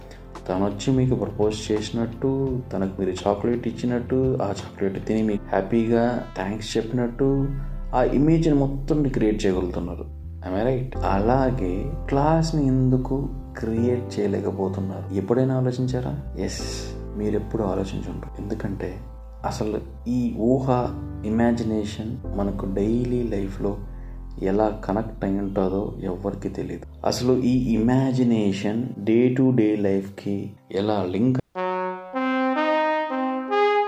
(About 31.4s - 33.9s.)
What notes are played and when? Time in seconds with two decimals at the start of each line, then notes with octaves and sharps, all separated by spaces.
31.56 F#3
32.15 C4
32.56 D#4
33.11 C4
33.50 G#4